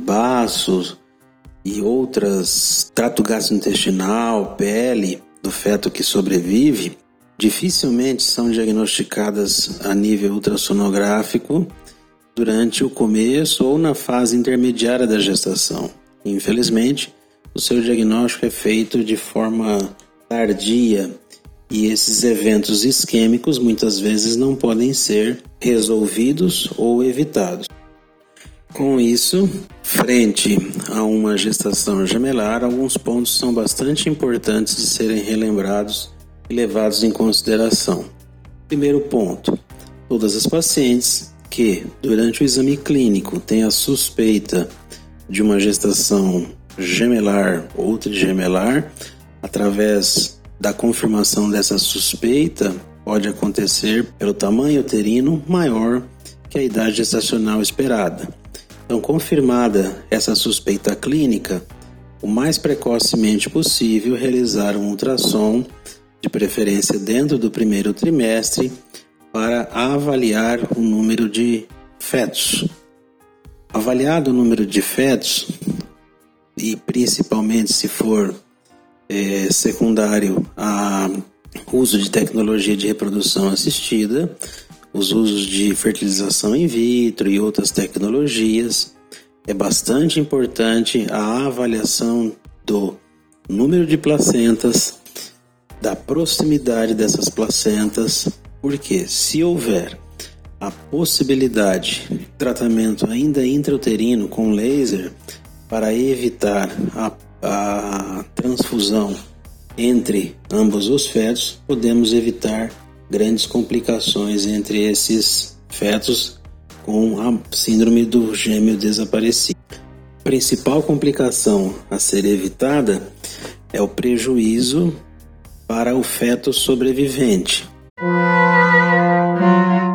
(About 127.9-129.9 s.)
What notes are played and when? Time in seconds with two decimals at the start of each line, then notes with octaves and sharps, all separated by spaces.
128.03 F3 B4
129.37 F#3 F4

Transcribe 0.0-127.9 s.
baços e outras, trato gastrointestinal, pele do feto que sobrevive, dificilmente são diagnosticadas a nível ultrassonográfico durante o começo ou na fase intermediária da gestação. Infelizmente, o seu diagnóstico é feito de forma tardia e esses eventos isquêmicos muitas vezes não podem ser resolvidos ou evitados. Com isso, frente a uma gestação gemelar, alguns pontos são bastante importantes de serem relembrados e levados em consideração. Primeiro ponto: todas as pacientes que, durante o exame clínico, têm a suspeita de uma gestação gemelar ou trigemelar, através da confirmação dessa suspeita, pode acontecer pelo tamanho uterino maior que a idade gestacional esperada. Então, confirmada essa suspeita clínica, o mais precocemente possível realizar um ultrassom, de preferência dentro do primeiro trimestre, para avaliar o número de fetos. Avaliado o número de fetos, e principalmente se for é, secundário a uso de tecnologia de reprodução assistida, os usos de fertilização in vitro e outras tecnologias, é bastante importante a avaliação do número de placentas, da proximidade dessas placentas porque se houver a possibilidade de tratamento ainda intrauterino com laser para evitar a, a transfusão entre ambos os fetos, podemos evitar grandes complicações entre esses fetos com a síndrome do gêmeo desaparecido. A principal complicação a ser evitada é o prejuízo para o feto sobrevivente,